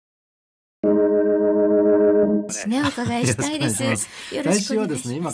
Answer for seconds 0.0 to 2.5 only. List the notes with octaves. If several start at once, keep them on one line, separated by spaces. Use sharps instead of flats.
G#3 D#4